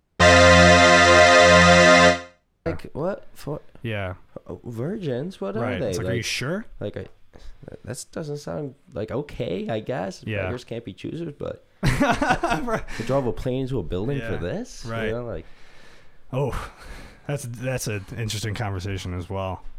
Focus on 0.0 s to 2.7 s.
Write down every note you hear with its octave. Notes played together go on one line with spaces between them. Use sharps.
F2 C5 D#5 F5 A6 B6